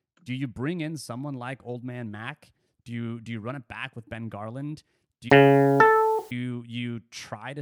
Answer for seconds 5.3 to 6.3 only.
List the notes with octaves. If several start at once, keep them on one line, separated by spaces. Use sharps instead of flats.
C#3
A4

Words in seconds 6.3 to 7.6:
you, you try to